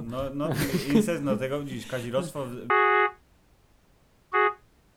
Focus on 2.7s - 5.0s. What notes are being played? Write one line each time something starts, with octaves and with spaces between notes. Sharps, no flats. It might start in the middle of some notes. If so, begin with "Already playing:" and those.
Already playing: F#4 G#4
F#4 G#4